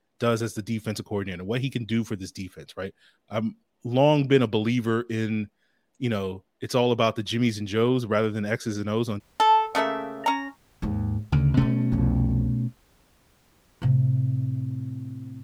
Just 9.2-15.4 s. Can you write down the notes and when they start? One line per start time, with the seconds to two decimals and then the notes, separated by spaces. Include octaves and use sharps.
9.40 A4
9.75 C#3 A3 A#3 E5
10.26 C#4 A#5
10.82 D#2 G#2
11.32 D2 C#3
11.57 B2 F#3 G3 A3 C#4
11.92 C2 F2
13.82 A2 C3